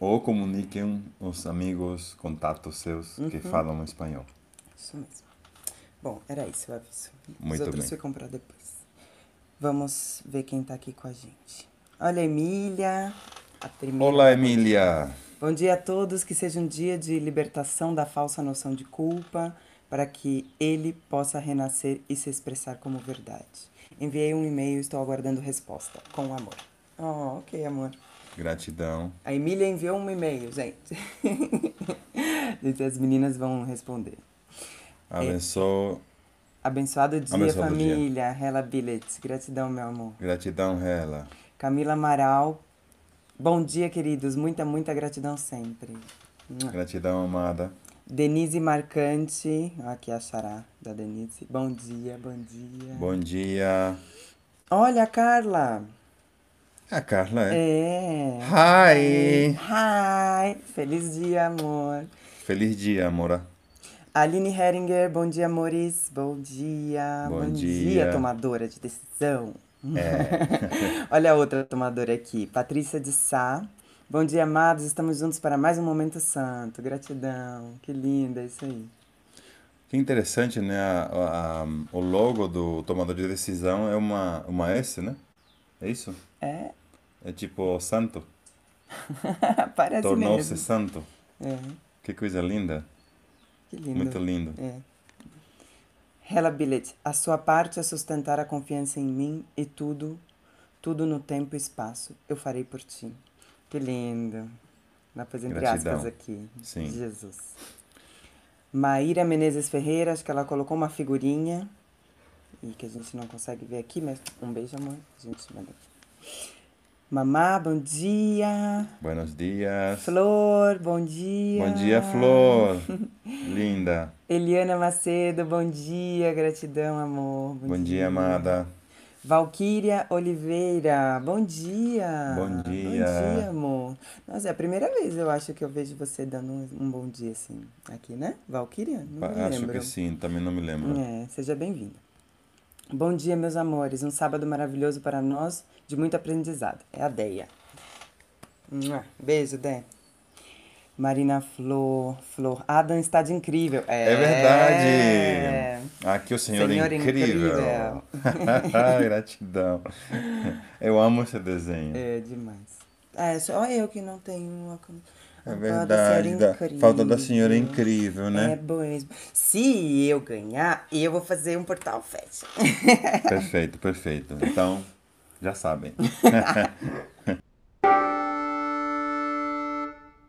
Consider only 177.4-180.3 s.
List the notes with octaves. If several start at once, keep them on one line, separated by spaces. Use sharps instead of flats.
D4 G4 A4 G5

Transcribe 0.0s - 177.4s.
Ou comuniquem os amigos, contatos seus uhum. que falam espanhol. Isso mesmo. Bom, era isso o aviso. Muito os outros bem. ficam para depois. Vamos ver quem está aqui com a gente. Olha, Emília. A primeira Olá, Emília. Bom dia a todos. Que seja um dia de libertação da falsa noção de culpa, para que ele possa renascer e se expressar como verdade. Enviei um e-mail, estou aguardando resposta. Com amor. Oh, ok, amor. Gratidão. A Emília enviou um e-mail, gente. As meninas vão responder. Abençoe. É, abençoado dia, Abençoado família. Dia. Hela Billets. Gratidão, meu amor. Gratidão, Hela. Camila Amaral. Bom dia, queridos. Muita, muita gratidão sempre. Gratidão, amada. Denise Marcante. Aqui a xará da Denise. Bom dia, bom dia. Bom dia. Olha, Carla. A Carla é. É. Hi. Hi. Feliz dia, amor. Feliz dia, amor. Aline Heringer, bom dia, amores. Bom dia. Bom, bom dia. dia. tomadora de decisão. É. Olha a outra tomadora aqui, Patrícia de Sá. Bom dia, amados. Estamos juntos para mais um Momento Santo. Gratidão. Que linda, é isso aí. Que interessante, né? A- a- o logo do tomador de decisão é uma, uma S, né? É isso? É, É tipo santo. parece Tornou-se santo. É, Que coisa linda. que lindo. Muito lindo. É. Hela Billet, a sua parte é sustentar a confiança em mim e tudo, tudo no tempo e espaço. Eu farei por ti. Que lindo. Dá pra pôr entre Gratidão. aspas aqui. Sim. Jesus. Maíra Menezes Ferreira, acho que ela colocou uma figurinha. E que a gente não consegue ver aqui, mas um beijo, amor. A gente manda aqui. Mamá, bom dia. Buenos dias. Flor, bom dia. Bom dia, Flor. Linda. Eliana Macedo, bom dia, gratidão, amor. Bom dia, amada. Valquíria Oliveira, bom dia. Bom dia. Bom dia, amor. Nossa, é a primeira vez eu acho que eu vejo você dando um, um bom dia assim. Aqui, né? Valquíria? Não me Acho lembro. que sim, também não me lembro. É, seja bem-vinda. Bom dia, meus amores. Um sábado maravilhoso para nós, de muito aprendizado. É a Deia. Beijo, Dé. Marina Flor, Flor. Adam está de incrível. É, É verdade. Aqui o Senhor, Senhor é incrível. incrível. Gratidão. Eu amo esse desenho. É demais. É, só eu que não tenho uma. É verdade. Da- falta da senhora incrível, É né? mesmo. Se eu ganhar, eu vou fazer um portal fashion. Perfeito, perfeito. Então, já sabem.